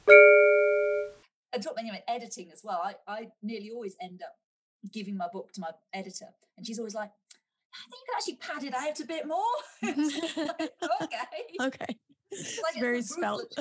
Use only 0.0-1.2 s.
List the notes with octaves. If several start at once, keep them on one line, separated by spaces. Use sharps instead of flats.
G#4 D5 F6 C#7 D7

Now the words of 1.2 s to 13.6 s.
I talk about editing as well. I, I nearly always end up giving my book to my editor, and she's always like, I think you can actually pad it out a bit more. like, okay. Okay. Like very spelt.